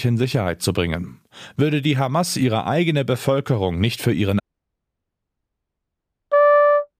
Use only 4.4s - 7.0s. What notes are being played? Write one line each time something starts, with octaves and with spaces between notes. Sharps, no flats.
D5